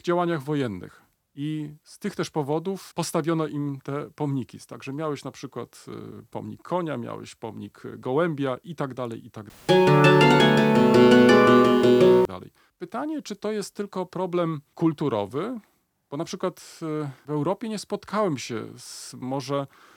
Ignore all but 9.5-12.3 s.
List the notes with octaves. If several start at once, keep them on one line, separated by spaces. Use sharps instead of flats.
F#3 G#5
D3
F#3 A5
B3 F5
F#5
A3 G#5
A3
B2
B2
B3 F#5
G#3 D5
B2
B2
B2
F#3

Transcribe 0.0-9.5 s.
działaniach wojennych. I z tych też powodów postawiono im te pomniki. Także miałeś na przykład y, pomnik konia, miałeś pomnik gołębia i tak dalej, i tak